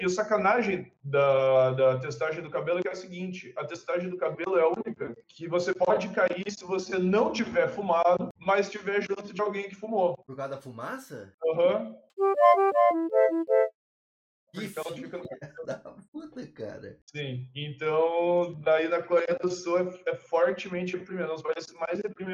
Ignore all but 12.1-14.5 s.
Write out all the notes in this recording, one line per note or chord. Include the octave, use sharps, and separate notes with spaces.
G4
D5 F5 C6
G4
D5 F5 C6
E4
A4 C5 E5
E4
A4 C5 E5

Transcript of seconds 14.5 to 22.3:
Que então, fica no... da puta, cara. Sim, então daí na Coreia do Sul é, é fortemente reprimido, os países mais reprimem